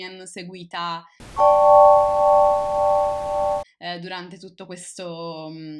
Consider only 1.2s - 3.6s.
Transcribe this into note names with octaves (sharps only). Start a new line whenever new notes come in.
D5 G5 A5 C#6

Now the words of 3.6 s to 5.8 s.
eh, durante tutto questo,